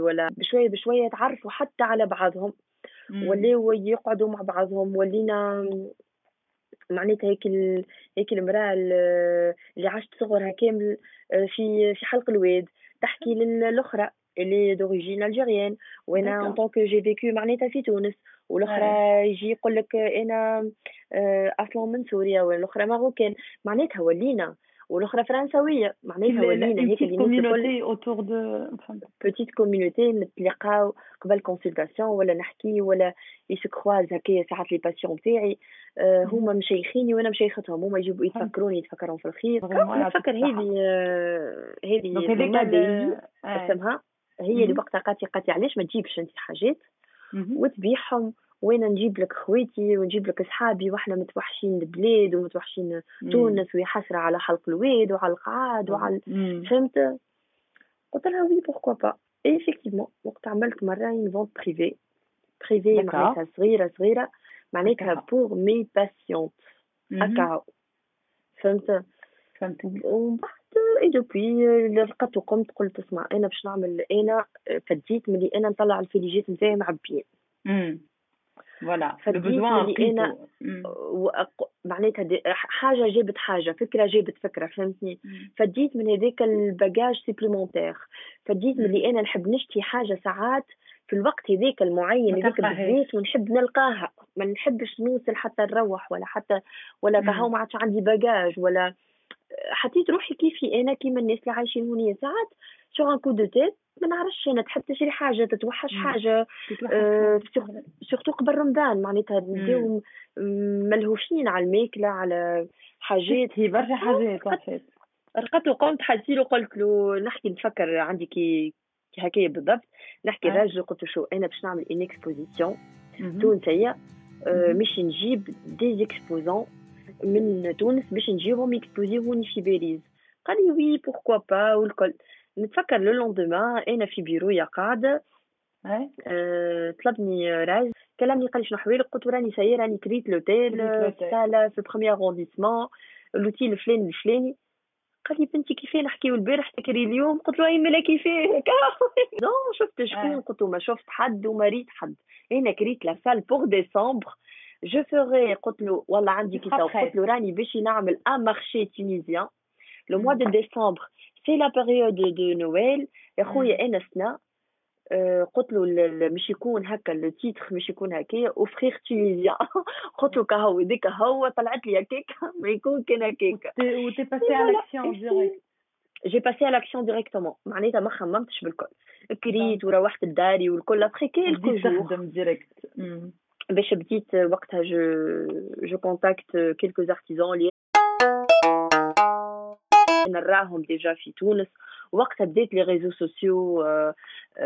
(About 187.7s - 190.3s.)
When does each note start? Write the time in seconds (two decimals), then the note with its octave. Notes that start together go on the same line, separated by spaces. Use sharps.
187.95 G#4
188.20 B3
188.49 E5
188.63 E3
188.92 D#3
189.17 G#3
189.92 G#4
190.08 E4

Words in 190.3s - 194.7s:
أنا نراهم déjà في تونس. وقتها بديت les réseaux sociaux